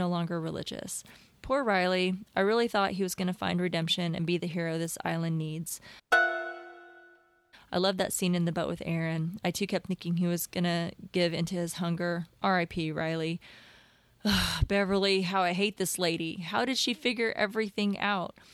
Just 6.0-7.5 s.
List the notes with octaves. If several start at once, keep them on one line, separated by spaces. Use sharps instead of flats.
F4 E5 F#5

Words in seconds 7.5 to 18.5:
I love that scene in the boat with Erin. I too kept thinking he was going to give into his hunger. R.I.P. Riley. Ugh, Beverly, how I hate this lady. How did she figure everything out?